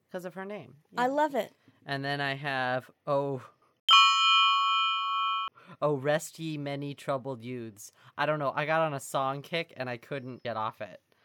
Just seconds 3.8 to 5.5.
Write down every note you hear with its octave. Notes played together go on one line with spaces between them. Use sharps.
C#6 E6 G7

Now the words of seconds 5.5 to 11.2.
oh, rest ye many troubled youths. I don't know. I got on a song kick and I couldn't get off it.